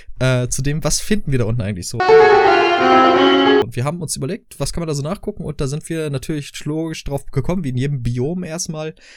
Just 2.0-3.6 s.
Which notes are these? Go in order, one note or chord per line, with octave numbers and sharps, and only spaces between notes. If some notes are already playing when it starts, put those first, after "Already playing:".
Already playing: F#4
A4
G#4
G4
F4 G4
C4 F#4
E4
F4
C#4 F#4
G#4